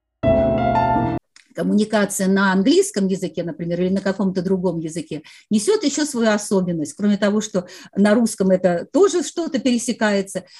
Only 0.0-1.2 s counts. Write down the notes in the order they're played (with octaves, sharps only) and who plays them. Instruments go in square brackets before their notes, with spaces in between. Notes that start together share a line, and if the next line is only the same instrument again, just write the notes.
[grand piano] E1 D2 D3 A3 C4 E5
F5
A5
E3 A#3 D4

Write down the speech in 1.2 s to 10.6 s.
коммуникация на английском языке, например, или на каком-то другом языке, несет еще свою особенность. Кроме того, что на русском это тоже что-то пересекается,